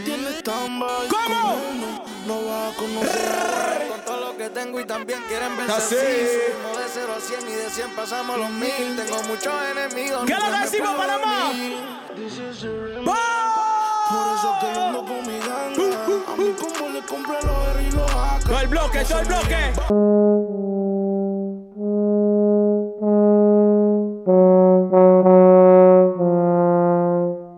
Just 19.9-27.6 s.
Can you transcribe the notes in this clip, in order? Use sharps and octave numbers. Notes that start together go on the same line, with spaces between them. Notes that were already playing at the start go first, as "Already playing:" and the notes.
Already playing: G#3
G3
G#3
G#3
F#3
F#3
F#3
F3